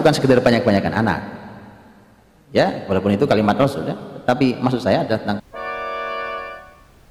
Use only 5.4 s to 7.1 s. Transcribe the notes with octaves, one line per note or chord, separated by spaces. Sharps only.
A#3 E4 F#4 C#5 D5